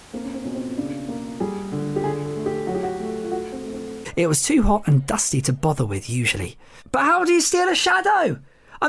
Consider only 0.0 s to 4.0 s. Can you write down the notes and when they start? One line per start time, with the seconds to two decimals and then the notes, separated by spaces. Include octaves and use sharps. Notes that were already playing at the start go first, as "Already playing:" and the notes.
0.13 A#3 C4
0.24 C#4
0.34 C4
0.44 B2 C#4
0.55 C4
0.77 C#3 D4
1.08 A#3
1.40 G3 G#4
1.72 D3
1.96 G4
2.04 D3 G#4
2.25 A4
2.36 A3
2.46 G4
2.67 F#3 F#4
2.75 G4
2.83 F#4
3.00 A3
3.23 F4
3.31 A3 F#4
3.52 C4
3.62 A3
3.73 C4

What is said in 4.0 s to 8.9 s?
It was too hot and dusty to bother with usually. But how do you steal a shadow? I